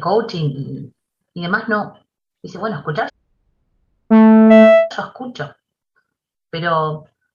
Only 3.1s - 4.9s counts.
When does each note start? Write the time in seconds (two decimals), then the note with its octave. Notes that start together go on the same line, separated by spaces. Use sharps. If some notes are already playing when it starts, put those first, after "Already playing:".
4.10 A3
4.50 E5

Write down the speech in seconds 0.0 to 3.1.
coaching y demás, no, dice, bueno, escuchar